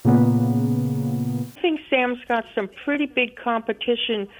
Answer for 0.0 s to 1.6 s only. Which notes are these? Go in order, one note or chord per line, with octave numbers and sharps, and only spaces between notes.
A#2 C#3 A#3 B3